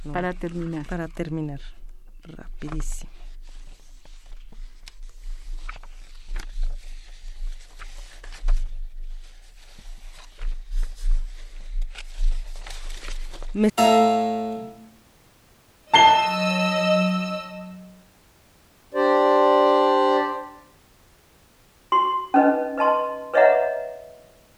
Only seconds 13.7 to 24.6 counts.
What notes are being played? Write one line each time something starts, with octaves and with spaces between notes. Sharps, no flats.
A2 A4 E5 F5 A#5
F#3 D#5 A5 E6 C7 G7
D4 G4 C5 D5
F#4 C6
C#4 D#4 B4 D#5
B4 D#5 A5 C6
B4 C#5 D#5 E5 F#5 A#5